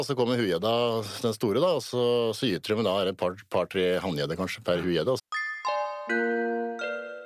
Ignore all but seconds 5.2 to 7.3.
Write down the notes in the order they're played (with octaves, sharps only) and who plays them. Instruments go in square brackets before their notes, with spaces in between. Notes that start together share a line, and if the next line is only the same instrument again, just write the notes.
[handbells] D#6 A6 C7
D5 G#5 C6
[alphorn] A#3 [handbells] F4 F#6 G6
[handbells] B4 D5 F6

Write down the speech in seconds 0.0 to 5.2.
Og så kommer huegjedda, den store, da, og så, så gyter de med da er det et par-tre par, hanngjedder kanskje per huegjedde, og